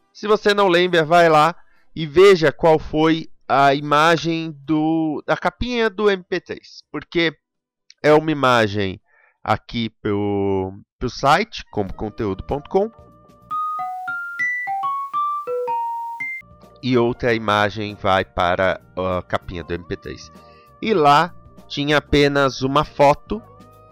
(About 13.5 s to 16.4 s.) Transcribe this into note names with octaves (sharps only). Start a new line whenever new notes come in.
D#6
F#5
F6
B6
G5
C#6
D6
B4
A#5
C7